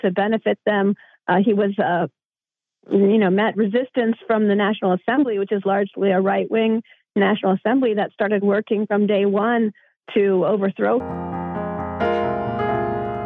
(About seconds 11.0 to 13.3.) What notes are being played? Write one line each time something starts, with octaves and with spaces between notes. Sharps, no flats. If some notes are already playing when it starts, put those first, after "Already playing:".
Already playing: F2 G#3 A#4 D#5
F3
F2
G#3
F2
G#3 F4 A#4
C2
A#2
G#4
C2 F4
G#3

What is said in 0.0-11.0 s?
to benefit them. Uh, he was uh, you know, met resistance from the National Assembly, which is largely a right wing National Assembly that started working from day one to overthrow